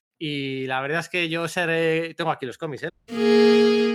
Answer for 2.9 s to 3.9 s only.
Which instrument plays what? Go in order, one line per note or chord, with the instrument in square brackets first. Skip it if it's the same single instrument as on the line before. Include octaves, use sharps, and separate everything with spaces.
[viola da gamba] A#3 G#4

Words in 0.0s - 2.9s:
y la verdad es que yo seré, tengo aquí los cómics, ¿eh?